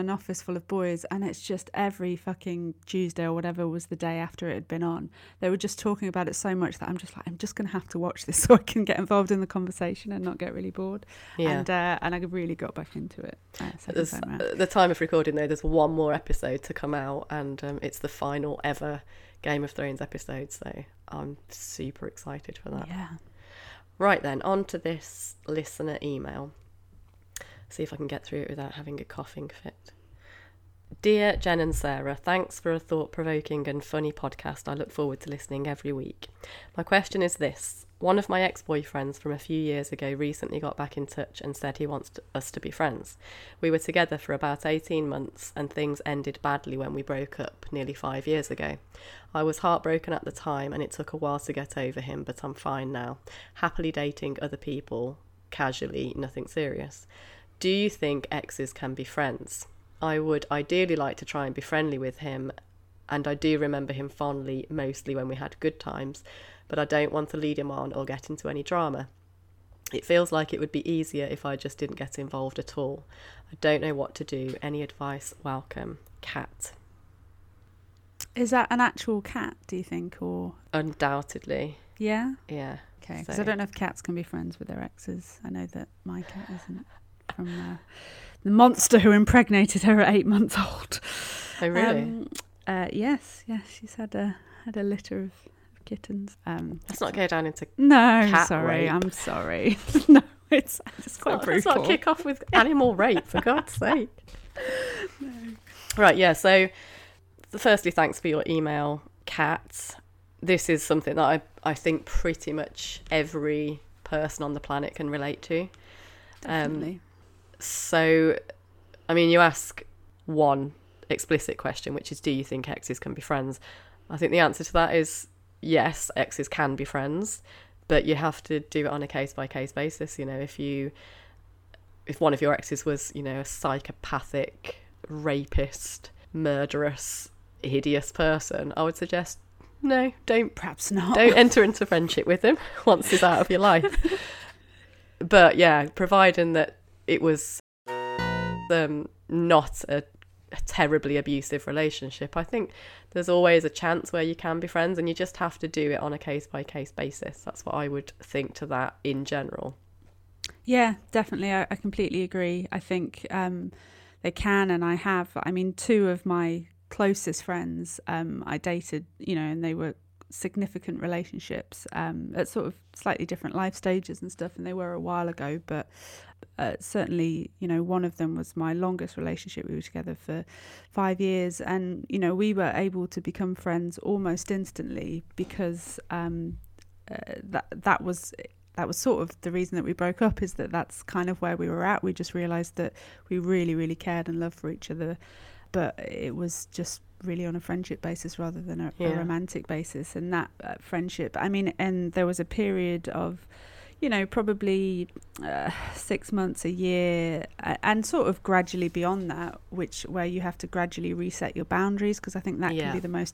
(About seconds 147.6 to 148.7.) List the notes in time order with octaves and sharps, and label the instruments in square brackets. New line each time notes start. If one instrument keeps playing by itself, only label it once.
[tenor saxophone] B2 [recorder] A#5
[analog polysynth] A#1 [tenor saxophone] B4